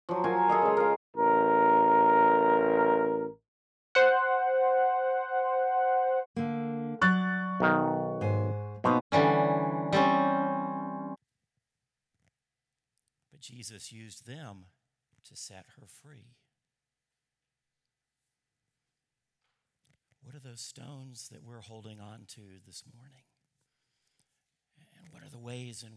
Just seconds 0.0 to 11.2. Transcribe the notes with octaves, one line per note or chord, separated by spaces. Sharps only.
F3 F#3
F#3 F4 A#4 G#5
G#4 A4 D#5 F5
C#3 G#3
A#4 F5
A1 A#4
C5 F#5
D3 A#3
F#3 D5 C#6 F#6 A6
B1 D#3
G#2 C5 G#5
B2 A#3 B3 D#4 C5
D3 E3 G3 C#4
G3 C4 C#4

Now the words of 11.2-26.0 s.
Jesus used them to set her free. What are those stones that we're holding on to this morning? And what are the ways in